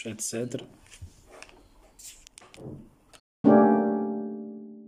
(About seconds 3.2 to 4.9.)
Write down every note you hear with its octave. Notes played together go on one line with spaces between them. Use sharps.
A3 A#3 C#4 D4 G4